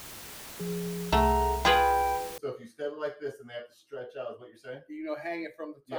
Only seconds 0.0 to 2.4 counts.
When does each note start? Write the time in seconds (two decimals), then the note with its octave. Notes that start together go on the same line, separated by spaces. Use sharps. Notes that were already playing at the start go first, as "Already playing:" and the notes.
0.60 F3 G#4
1.13 C2 A3 G#4 A4 F#5 A#5
1.65 F4 G#4 B4 G5 B5